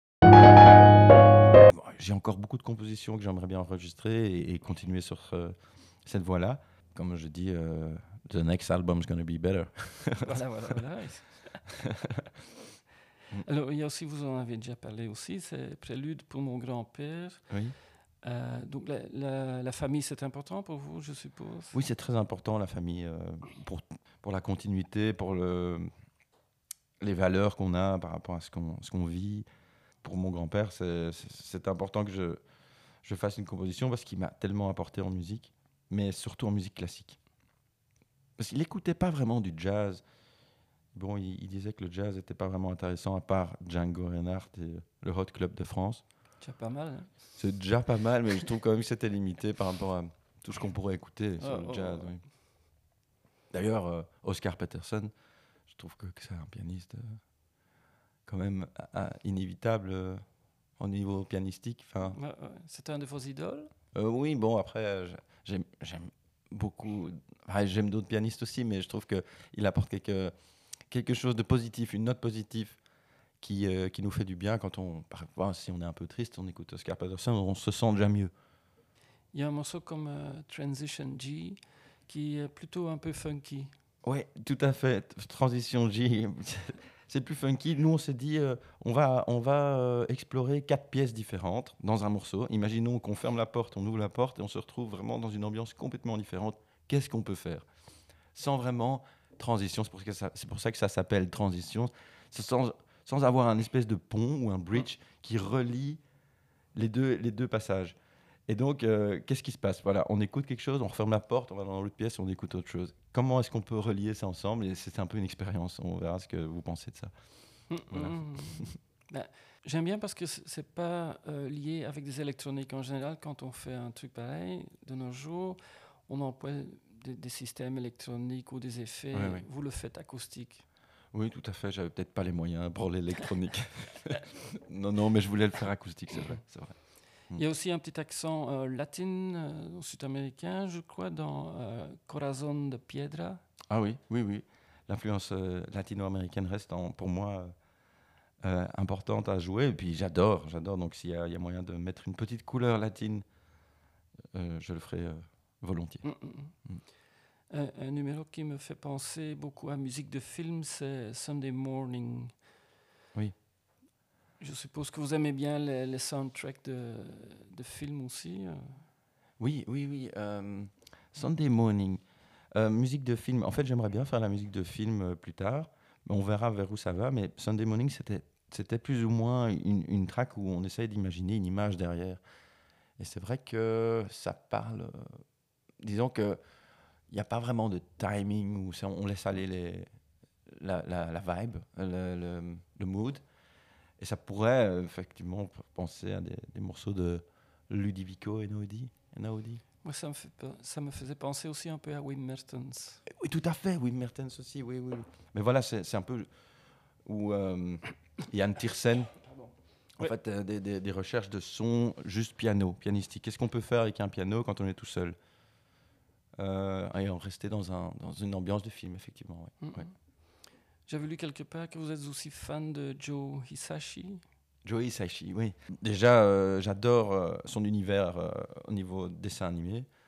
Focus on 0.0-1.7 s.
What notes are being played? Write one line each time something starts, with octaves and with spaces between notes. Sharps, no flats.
G#2 F3 F#5
G#5
D#5 F#5
G#5
D#5 F#5
C#5 F5
C5 D#5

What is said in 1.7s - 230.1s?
j'ai encore beaucoup de compositions que j'aimerais bien enregistrer et, et continuer sur euh, cette voie-là. Comme je dis, euh, the next album's gonna be better. voilà, voilà, voilà. Alors, il y a aussi, vous en avez déjà parlé aussi, c'est Prélude pour mon grand-père. Oui, Euh, donc, la, la- la famille, c'est important pour vous, je suppose? Oui c'est très important, la famille, pour, pour la continuité, pour le, les valeurs qu'on a par rapport à ce qu'on ce qu'on vit. Pour mon grand-père, c'est- c'est c'est important que je, je fasse une composition parce qu'il m'a tellement apporté en musique, mais surtout en musique classique. Parce qu'il n'écoutait pas vraiment du jazz. Bon, il, il disait que le jazz n'était pas vraiment intéressant à part Django Reinhardt et le Hot Club de France. Tu as pas mal. hein C'est déjà pas mal, mais je trouve quand même que c'était limité par rapport à tout ce qu'on pourrait écouter sur Ah, le oh, jazz. oh. oui. D'ailleurs, euh, Oscar Peterson, je trouve que, que c'est un pianiste euh, quand même inévitable euh, au niveau pianistique. Enfin, un de vos idoles? Euh, oui, bon, après, euh, j'aime beaucoup. j'aime d'autres pianistes aussi, mais je trouve qu'il apporte quelque, quelque chose de positif, une note positive qui, euh, qui nous fait du bien quand on, parfois, si on est un peu triste, on écoute Oscar Peterson, on se sent déjà mieux. Il y a un morceau comme euh, Transition G qui est plutôt un peu funky. Oui, tout à fait. Transition G, c'est plus funky. Nous, on s'est dit, euh, on va, on va euh, explorer quatre pièces différentes dans un morceau. Imaginons qu'on ferme la porte, on ouvre la porte et on se retrouve vraiment dans une ambiance complètement différente. Qu'est-ce qu'on peut faire? Sans vraiment transition, c'est pour, ça, pour ça que ça s'appelle transition. Sans, sans avoir un espèce de pont ou un bridge qui relie les deux, les deux passages. Et donc, euh, qu'est-ce qui se passe? Voilà, on écoute quelque chose, on referme la porte, on va dans l'autre pièce, on écoute autre chose. Comment est-ce qu'on peut relier ça ensemble? Et c'est un peu une expérience. On verra ce que vous pensez de ça. Mm, voilà. Mm. ben, J'aime bien parce que c'est pas euh, lié avec des électroniques en général. Quand on fait un truc pareil, de nos jours, on emploie des, des systèmes électroniques ou des effets. Vous le faites acoustique. Oui, tout à fait. J'avais peut-être pas les moyens pour l'électronique. non, non, mais je voulais le faire acoustique, c'est vrai, c'est vrai. Il y a aussi un petit accent euh, latin, euh, sud-américain, je crois, dans euh, Corazon de Piedra. Ah oui, oui, oui. L'influence euh, latino-américaine reste en- pour moi importante à jouer. Et puis j'adore, j'adore. Donc s'il y, a- il y a moyen de mettre une petite couleur latine, je le ferai volontiers. Mm, mm, mm. Un, un numéro qui me fait penser beaucoup à musique de film, c'est Sunday Morning. Oui. Je suppose que vous aimez bien les, soundtracks de, de films aussi. euh. Oui, oui, oui. euh, Sunday Morning. Euh, musique de film. En fait, j'aimerais bien faire la musique de film plus tard. On verra vers où ça va. Mais Sunday Morning, c'était, plus ou moins une, track où on essaye d'imaginer une image derrière. Et c'est vrai que ça parle. disons que il n'y a pas vraiment de timing où on laisse aller la, vibe, le mood. Et ça pourrait euh, effectivement penser à des, des morceaux de Ludovico Einaudi. Einaudi. Moi, ça me, fait, pe- ça me faisait penser aussi un peu à Wim Mertens. Oui, tout à fait, oui, Mertens aussi, oui, oui. oui. Mais voilà, c'est un peu où euh, Yann Tiersen, en fait, euh, des, des- des recherches de son juste piano, pianistique. Qu'est-ce qu'on peut faire avec un piano quand on est tout seul? Euh, Et en rester dans, un, dans une ambiance de film, effectivement. ouais. Mm, Ouais. J'avais lu quelque part que vous êtes aussi fan de Joe Hisashi. Joey Hisaishi, oui. Déjà, euh, j'adore euh, son univers euh, au niveau dessin animé.